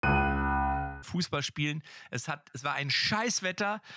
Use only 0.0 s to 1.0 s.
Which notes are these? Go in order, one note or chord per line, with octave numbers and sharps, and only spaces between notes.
C#2 F#6 D#7